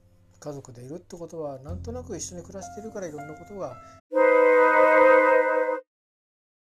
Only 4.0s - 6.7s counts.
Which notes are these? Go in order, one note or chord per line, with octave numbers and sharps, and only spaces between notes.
D#4 B4 C5